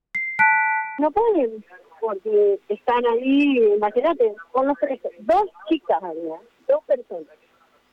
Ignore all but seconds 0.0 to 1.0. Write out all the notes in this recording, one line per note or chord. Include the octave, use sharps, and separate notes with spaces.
C7
A5 F#6 B6 D7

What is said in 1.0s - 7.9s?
no pueden, porque están ahí, imagínate, con los presos. Dos chicas había, dos personas.